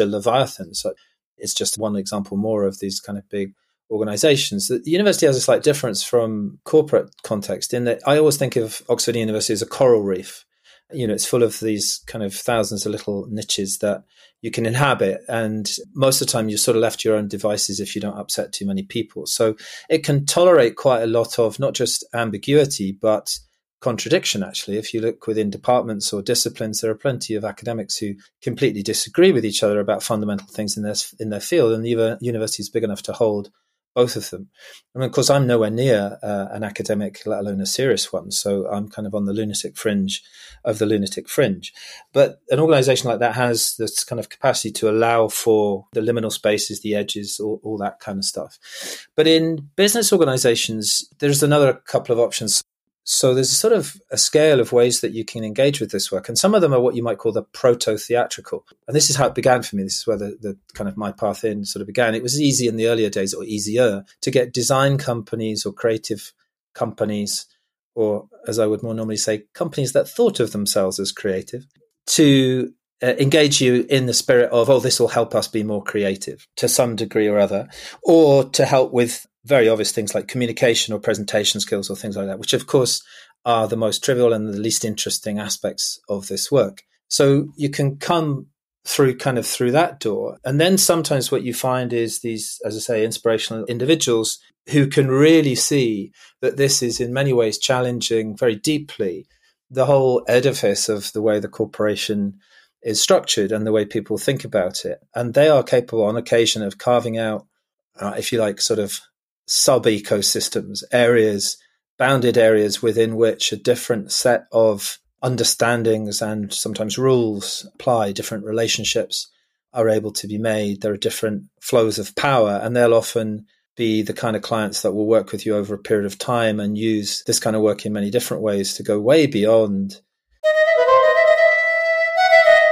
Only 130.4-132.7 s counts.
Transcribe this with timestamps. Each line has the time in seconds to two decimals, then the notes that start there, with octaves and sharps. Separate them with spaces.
130.44 D#5
130.55 D#5
130.66 E5
130.77 B4
130.87 C5
131.01 D#5
131.15 E5
131.26 D#5
131.36 E5
132.16 F#5
132.31 E5
132.45 D#5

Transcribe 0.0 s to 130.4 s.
a leviathan. So it's just one example more of these kind of big organizations. The university has a slight difference from corporate context in that I always think of Oxford University as a coral reef. You know, it's full of these kind of thousands of little niches that you can inhabit. And most of the time, you're sort of left to your own devices if you don't upset too many people. So it can tolerate quite a lot of not just ambiguity, but contradiction, actually. If you look within departments or disciplines, there are plenty of academics who completely disagree with each other about fundamental things in their, in their field. And the university is big enough to hold both of them. And of course, I'm nowhere near uh, an academic, let alone a serious one. So I'm kind of on the lunatic fringe of the lunatic fringe. But an organization like that has this kind of capacity to allow for the liminal spaces, the edges, all, all that kind of stuff. But in business organizations, there's another couple of options. So there's sort of a scale of ways that you can engage with this work. And some of them are what you might call the proto theatrical. And this is how it began for me. This is where the, the, kind of my path in sort of began. It was easy in the earlier days or easier to get design companies or creative companies, or as I would more normally say, companies that thought of themselves as creative to uh, engage you in the spirit of, oh, this will help us be more creative to some degree or other, or to help with very obvious things like communication or presentation skills or things like that, which of course are the most trivial and the least interesting aspects of this work. So you can come through kind of through that door. And then sometimes what you find is these, as I say, inspirational individuals who can really see that this is in many ways challenging very deeply the whole edifice of the way the corporation is structured and the way people think about it. And they are capable on occasion of carving out, uh, if you like, sort of sub ecosystems, areas, bounded areas within which a different set of understandings and sometimes rules apply, different relationships are able to be made. There are different flows of power, and they'll often be the kind of clients that will work with you over a period of time and use this kind of work in many different ways to go way beyond